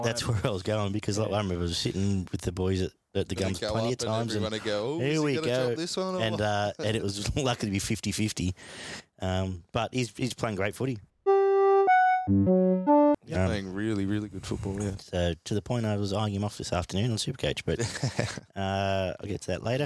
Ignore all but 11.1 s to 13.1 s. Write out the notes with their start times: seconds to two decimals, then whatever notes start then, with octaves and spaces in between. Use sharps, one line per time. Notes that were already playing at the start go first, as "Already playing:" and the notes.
11.26 G4
11.87 F#5
12.27 G2
12.47 F#3
12.87 D4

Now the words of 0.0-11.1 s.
that's where I was going because like, I remember I was sitting with the boys at, at the And go plenty of and times. And, everyone would go, oh, Here we go. This one and uh, and it was lucky to be 50-50. Um, but he's he's playing great footy.